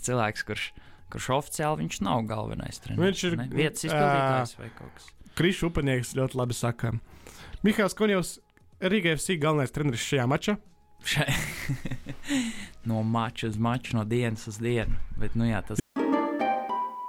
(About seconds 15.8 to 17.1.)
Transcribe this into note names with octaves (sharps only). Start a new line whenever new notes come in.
C#4 D#4 A#4
D4 E4 D5
C5 D#5 G5
B5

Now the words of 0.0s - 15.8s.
cilvēks, kurš, kurš oficiāli viņš nav galvenais treneris. Viņš ir, ne? vietas izpildītājs vai kaut kas. Krišs upenieks ļoti labi saka. Mihāls Konjovs, Rīgas FC galvenais treneris šajā mačā. No mača uz maču, no dienas uz dienu. Bet, nu, jā, tas,